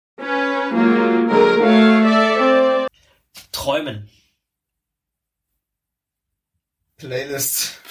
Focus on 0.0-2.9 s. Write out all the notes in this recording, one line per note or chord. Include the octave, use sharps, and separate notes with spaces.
C#4 B4
F#3 G#3 A#3 F4
D3 F#3 G#3 A#4
A3 F#4 C#5 F5
A4 D5 E5
C4 D5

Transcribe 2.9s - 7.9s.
Träumen. Playlist.